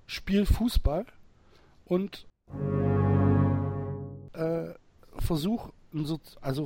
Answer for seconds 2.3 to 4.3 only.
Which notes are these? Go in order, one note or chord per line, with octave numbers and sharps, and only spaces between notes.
G1 C#3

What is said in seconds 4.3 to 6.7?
äh, versuch also